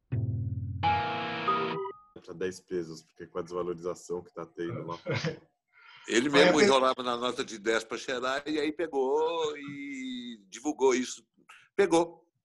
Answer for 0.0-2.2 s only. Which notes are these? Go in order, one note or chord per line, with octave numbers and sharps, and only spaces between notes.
F#2 A2 C3
E3 A#3 G#5
G4 B5 D#6